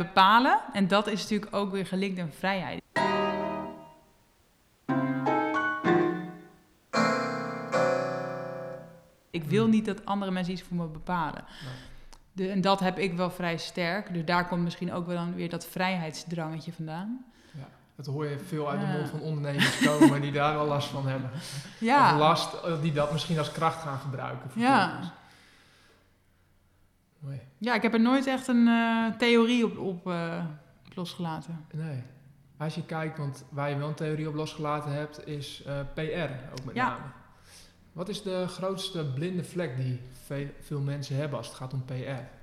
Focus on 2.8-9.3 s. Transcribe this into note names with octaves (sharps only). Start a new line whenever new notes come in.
D#2 G3 E4 F#4 G4 D#5 A#5
C#3 C4 E4
D#4 A4 G#5
C#6 F#6
D#3 F3 G#3 F4 F#4 A6
C3 E3 A3 A#3 C4 D4
C3 E3 F#3 D4